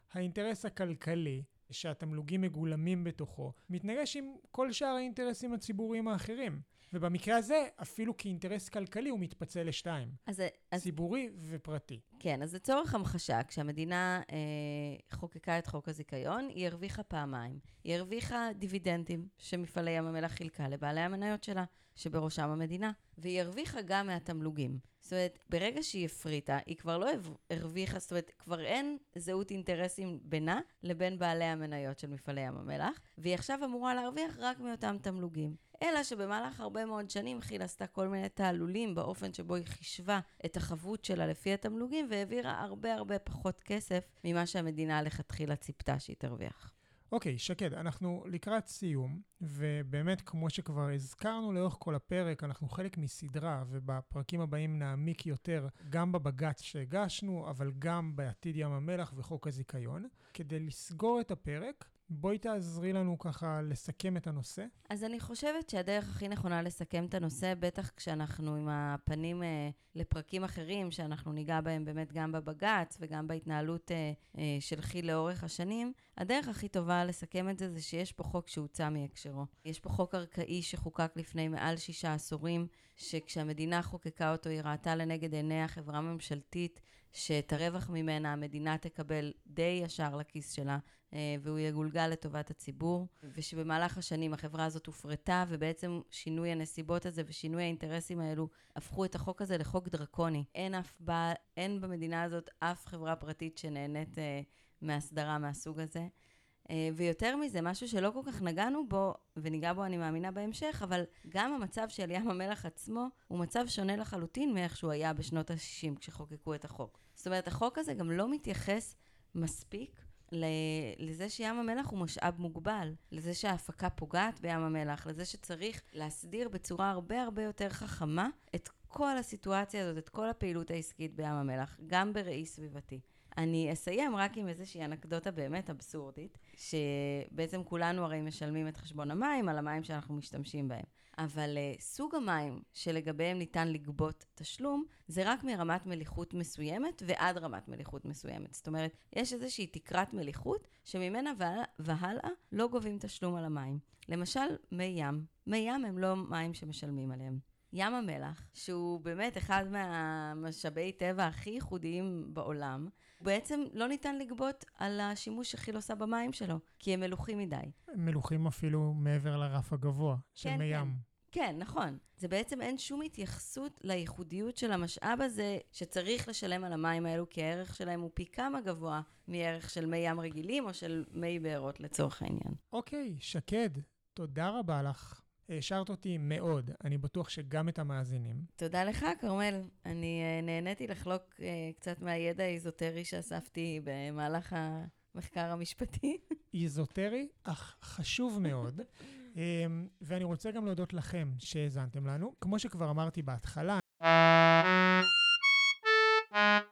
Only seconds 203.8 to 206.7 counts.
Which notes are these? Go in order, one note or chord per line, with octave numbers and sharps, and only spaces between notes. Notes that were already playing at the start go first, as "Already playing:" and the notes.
E3
F#3
F6
C#6
A4
G#3